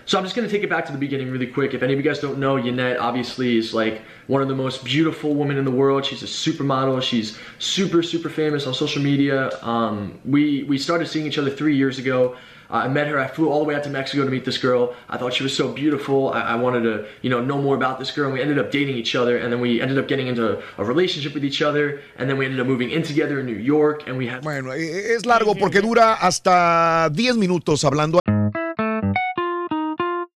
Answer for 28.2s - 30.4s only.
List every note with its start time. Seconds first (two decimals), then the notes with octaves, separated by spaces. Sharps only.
28.28 G#2
28.55 E4
28.79 A3
29.03 G2
29.16 F#5
29.38 F4
29.71 D#4
30.00 F4